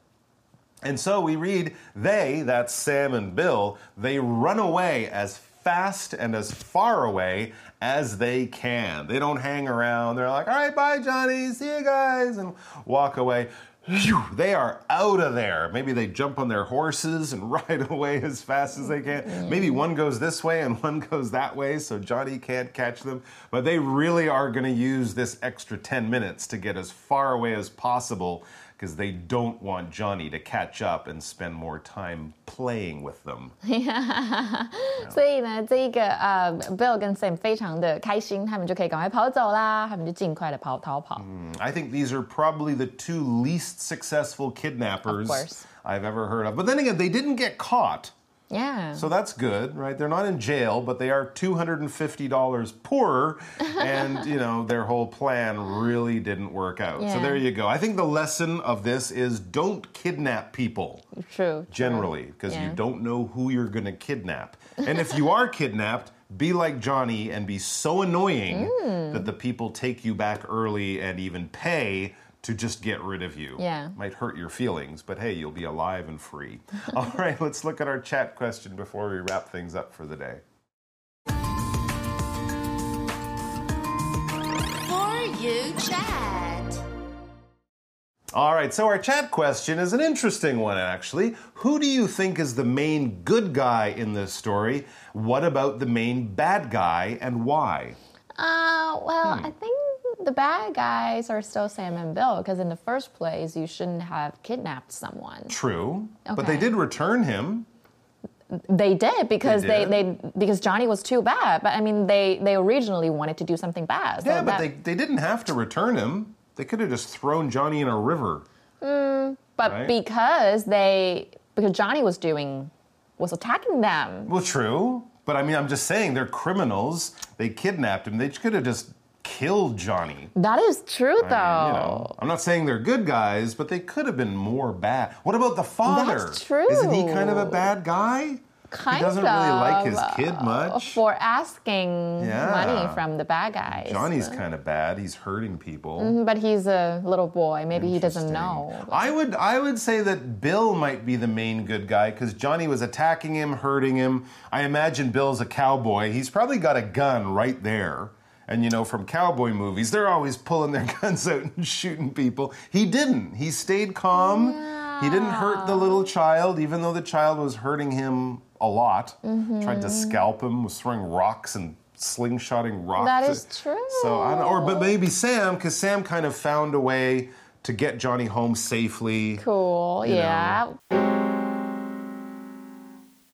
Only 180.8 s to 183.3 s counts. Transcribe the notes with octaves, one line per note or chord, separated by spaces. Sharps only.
F#3 G#3 C4 F#4 G4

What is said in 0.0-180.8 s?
And so we read, they, that's Sam and Bill, they run away as fast and as far away as they can. They don't hang around. They're like, all right, bye, Johnny, see you guys, and walk away. They are out of there. Maybe they jump on their horses and ride away as fast as they can. Maybe one goes this way and one goes that way, so Johnny can't catch them. But they really are going to use this extra 10 minutes to get as far away as possible because they don't want Johnny to catch up and spend more time playing with them. 所以呢，这一个呃，Bill 跟 Sam 非常的开心，他们就可以赶快跑走啦，他们就尽快的跑逃跑。I think these are probably the two least successful kidnappers Of course. I've ever heard of. But then again, they didn't get caught. Yeah. So that's good, right? They're not in jail, but they are $250 poorer. and, you know, their whole plan really didn't work out. So there you go. I think the lesson of this is don't kidnap people. True. generally because Yeah. you don't know who you're going to kidnap. And if you are kidnapped, be like Johnny and be so annoying Mm. that the people take you back early and even pay to just get rid of you. Yeah. Might hurt your feelings, but hey, you'll be alive and free. All right, let's look at our chat question before we wrap things up for the day. For you chat. All right, so our chat question is an interesting one, actually. Who do you think is the main good guy in this story? What about the main bad guy and why? Uh, well, I think the bad guys are still Sam and Bill because in the first place, you shouldn't have kidnapped someone. True, but they did return him. They did because They they, did? they, because Johnny was too bad. But I mean, they they originally wanted to do something bad. So Yeah, but that- they, they didn't have to return him. They could have just thrown Johnny in a river. Hmm, but right? because they because Johnny was doing was attacking them. Well, true, but I mean, I'm just saying they're criminals. They kidnapped him. They could have just killed Johnny. That is true, I though. mean, you know, I'm not saying they're good guys, but they could have been more bad. What about the father? That's true. Isn't he kind of a bad guy? Kind he doesn't really like his kid much. for asking Yeah. money from the bad guys. Johnny's kind of bad. He's hurting people. Mm-hmm, but he's a little boy. Maybe he doesn't know. I would I would say that Bill might be the main good guy because Johnny was attacking him, hurting him. I imagine Bill's a cowboy. He's probably got a gun right there. And you know, from cowboy movies, they're always pulling their guns out and shooting people. He didn't. He stayed calm. He didn't hurt the little child, even though the child was hurting him a lot. Mm-hmm. Tried to scalp him, was throwing rocks and slingshotting rocks. That is true. So, I don't, or but maybe Sam, because Sam kind of found a way to get Johnny home safely. Cool. you know. yeah.